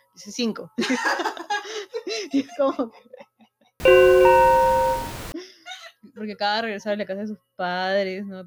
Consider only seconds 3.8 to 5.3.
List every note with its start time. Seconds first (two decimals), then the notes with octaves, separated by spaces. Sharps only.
3.85 F#4 C5
4.21 C5 A#5